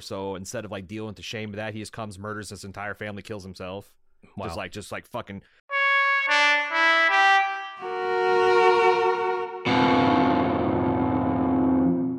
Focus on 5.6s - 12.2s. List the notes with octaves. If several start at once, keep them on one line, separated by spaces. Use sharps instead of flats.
C#5
D4
E4
G4
F#4 A#4
F2 B2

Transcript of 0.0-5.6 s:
So instead of like dealing with the shame of that, he just comes, murders his entire family, kills himself. Wow. Just like just like fucking